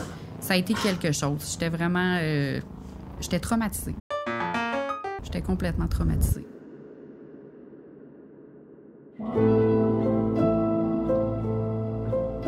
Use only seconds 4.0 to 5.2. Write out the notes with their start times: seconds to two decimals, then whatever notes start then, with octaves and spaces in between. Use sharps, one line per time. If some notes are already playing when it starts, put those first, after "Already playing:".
4.10 D5
4.26 A#2
4.40 F2
4.54 A#3
4.73 C#4
4.89 D#6
5.04 G4